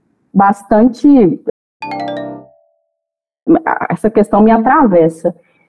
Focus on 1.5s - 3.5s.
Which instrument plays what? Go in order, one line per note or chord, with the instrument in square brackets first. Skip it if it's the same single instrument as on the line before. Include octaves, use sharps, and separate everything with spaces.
[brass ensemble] C2 C3 E3 A#3 D4 [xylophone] A5
[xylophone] G5
F5
D5
E5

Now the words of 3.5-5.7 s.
Essa questão me atravessa.